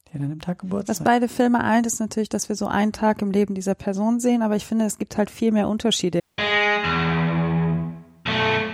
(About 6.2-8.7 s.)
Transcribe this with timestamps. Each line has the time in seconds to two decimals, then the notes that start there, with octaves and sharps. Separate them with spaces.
6.39 G#3
6.84 E2
8.26 B1 A3